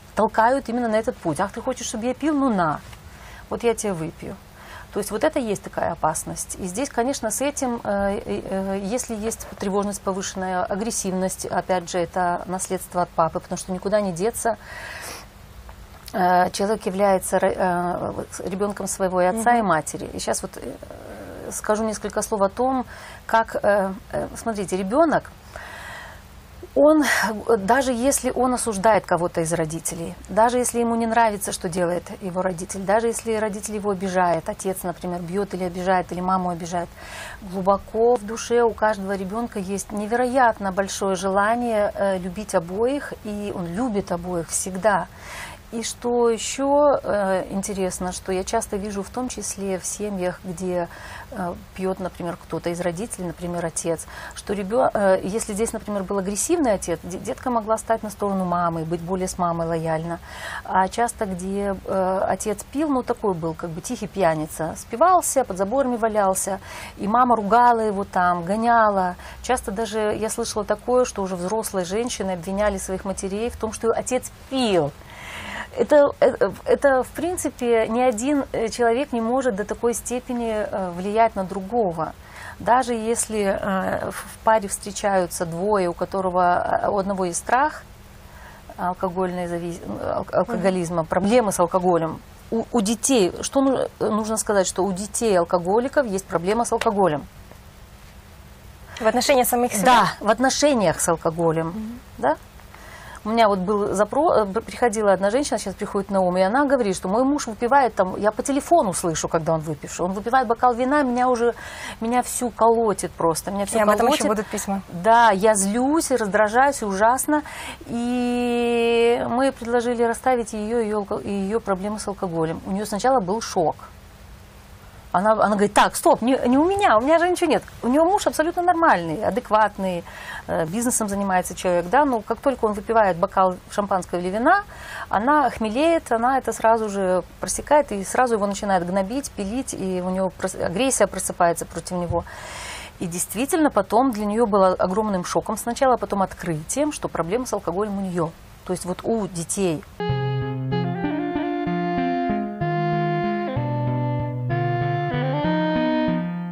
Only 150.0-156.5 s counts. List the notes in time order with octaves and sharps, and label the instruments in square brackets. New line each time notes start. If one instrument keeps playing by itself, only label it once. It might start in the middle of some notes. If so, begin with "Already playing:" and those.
Already playing: [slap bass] F3 [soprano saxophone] G#4
[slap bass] C3
C3
[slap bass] F3 [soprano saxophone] G#4
[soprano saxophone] F4
G4
[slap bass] D4
[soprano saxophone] D#4
F4
[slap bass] D4 [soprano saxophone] D#4
[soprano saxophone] F4
[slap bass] F3 [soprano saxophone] F4
[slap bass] C4
G#3
[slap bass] D#3 [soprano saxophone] F4
[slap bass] G#3
G#3
[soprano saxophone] C4
[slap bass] B2 [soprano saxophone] D4
[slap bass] B2
B2
[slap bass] D3 [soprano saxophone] F4
[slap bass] D3
[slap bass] D3 [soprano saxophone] B3
[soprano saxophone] C4
D4
[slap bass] F3 [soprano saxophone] D#4
[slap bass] B3
F3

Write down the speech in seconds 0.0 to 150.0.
толкают именно на этот путь. Ах, ты хочешь, чтобы я пил? Ну на, вот я тебе выпью. То есть вот это есть такая опасность. И здесь, конечно, с этим, э, э, если есть тревожность, повышенная агрессивность, опять же, это наследство от папы, потому что никуда не деться. Э, человек является ребенком своего и отца, mm-hmm. и матери. И сейчас вот скажу несколько слов о том, как, смотрите, ребенок, он, даже если он осуждает кого-то из родителей, даже если ему не нравится, что делает его родитель, даже если родитель его обижает, отец, например, бьет или обижает, или маму обижает, глубоко в душе у каждого ребенка есть невероятно большое желание э, любить обоих, и он любит обоих всегда. И что еще э, интересно, что я часто вижу в том числе в семьях, где э, пьет, например, кто-то из родителей, например, отец, что ребен... э, если здесь, например, был агрессивный отец, детка могла стать на сторону мамы, быть более с мамой лояльна. А часто, где э, отец пил, ну такой был, как бы тихий пьяница, спивался, под заборами валялся, и мама ругала его там, гоняла. Часто даже я слышала такое, что уже взрослые женщины обвиняли своих матерей в том, что отец пил. Это, это, это, в принципе, ни один э, человек не может до такой степени э, влиять на другого. Даже если э, в паре встречаются двое, у которого у одного есть страх алкогольной завис... алкоголизма, проблемы с алкоголем, у, у детей, что нужно сказать, что у детей алкоголиков есть проблема с алкоголем. В отношениях самих себя? Да, в отношениях с алкоголем. Mm-hmm. Да? У меня вот был запрос, э, приходила одна женщина, сейчас приходит на ум, и она говорит, что мой муж выпивает там, я по телефону слышу, когда он выпивший, он выпивает бокал вина, меня уже, меня всю колотит просто, меня всю и колотит. об этом еще будут письма. Да, я злюсь, раздражаюсь ужасно, и мы предложили расставить ее, ее, ее проблемы с алкоголем. У нее сначала был шок. Она, она говорит, так, стоп, не, не у меня, у меня же ничего нет. У него муж абсолютно нормальный, адекватный, бизнесом занимается человек, да, но как только он выпивает бокал шампанского или вина, она хмелеет, она это сразу же просекает и сразу его начинает гнобить, пилить, и у него агрессия просыпается против него. И действительно потом для нее было огромным шоком сначала, а потом открытием, что проблема с алкоголем у нее. То есть вот у детей